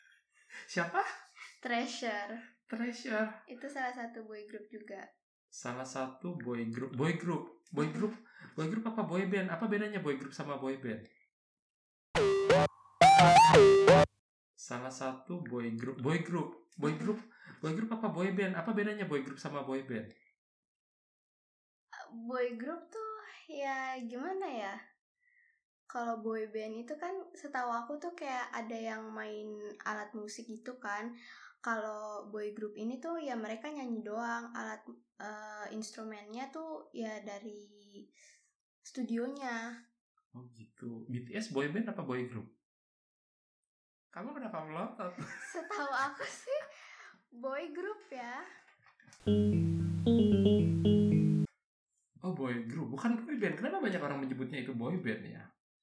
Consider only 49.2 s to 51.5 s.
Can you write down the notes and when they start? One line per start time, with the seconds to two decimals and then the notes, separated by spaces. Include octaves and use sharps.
49.27 G2 G#3
49.53 E3
49.80 G2
50.06 G2 A#3
50.19 G#3
50.32 G2 G3
50.45 G#3
50.59 E3
50.85 G#2 G#3
51.12 D#3